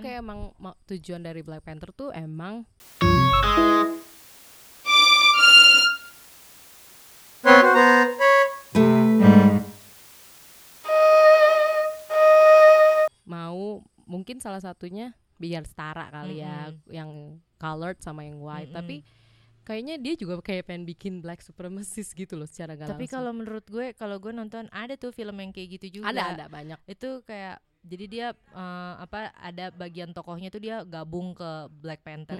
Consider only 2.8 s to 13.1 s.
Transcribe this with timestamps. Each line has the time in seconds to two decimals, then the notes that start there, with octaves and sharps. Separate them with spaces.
3.02 C#2 G2 F3 C#5
3.17 C3
3.32 G1 E6
3.44 G#3
3.57 E4 B4
4.89 D6
5.39 F6
7.46 B3 C4 B4 C#5 C6
7.62 F#4 C5
7.75 B3 C5 A#5
8.20 C#5 B5
8.75 C3 A3 B4
9.20 G#2 G3
10.88 D#5
12.13 D#5